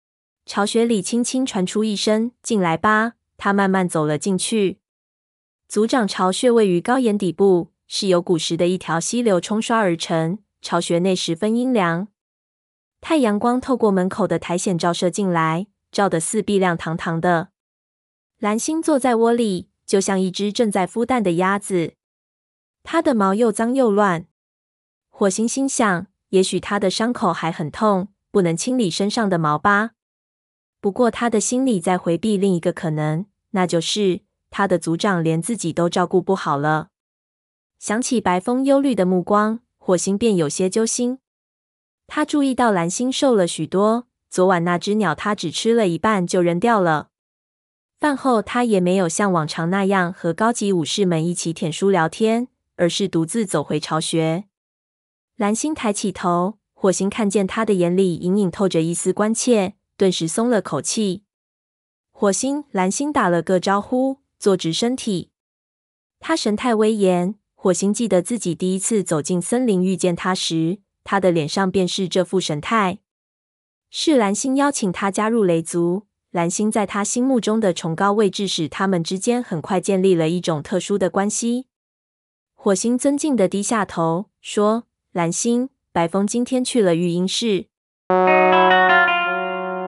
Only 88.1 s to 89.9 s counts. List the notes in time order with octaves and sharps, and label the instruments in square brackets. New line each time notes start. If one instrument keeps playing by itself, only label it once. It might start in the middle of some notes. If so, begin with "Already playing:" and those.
Already playing: [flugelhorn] F#3
[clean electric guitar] D#4
E4
F#4
F4
F4
[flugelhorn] F#3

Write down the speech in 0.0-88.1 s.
巢穴里轻轻传出一声“进来吧”，他慢慢走了进去。族长巢穴位于高岩底部，是由古时的一条溪流冲刷而成。巢穴内十分阴凉，太阳光透过门口的苔藓照射进来，照得四壁亮堂堂的。蓝星坐在窝里，就像一只正在孵蛋的鸭子。它的毛又脏又乱。火星心想，也许它的伤口还很痛，不能清理身上的毛吧。不过，他的心里在回避另一个可能，那就是他的族长连自己都照顾不好了。想起白风忧虑的目光，火星便有些揪心。他注意到蓝星瘦了许多，昨晚那只鸟他只吃了一半就扔掉了。饭后，他也没有像往常那样和高级武士们一起舔书聊天，而是独自走回巢穴。蓝星抬起头，火星看见他的眼里隐隐透着一丝关切。顿时松了口气。火星、蓝星打了个招呼，坐直身体。他神态威严。火星记得自己第一次走进森林遇见他时，他的脸上便是这副神态。是蓝星邀请他加入雷族。蓝星在他心目中的崇高位置使他们之间很快建立了一种特殊的关系。火星尊敬的低下头说：“蓝星，白风今天去了育婴室。